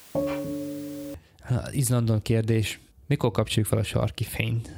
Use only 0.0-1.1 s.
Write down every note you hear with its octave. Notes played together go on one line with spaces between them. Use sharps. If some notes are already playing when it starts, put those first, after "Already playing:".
D3 C#5
D3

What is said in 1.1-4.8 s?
Izlandon kérdés, mikor kapcsoljuk fel a sarki fényt?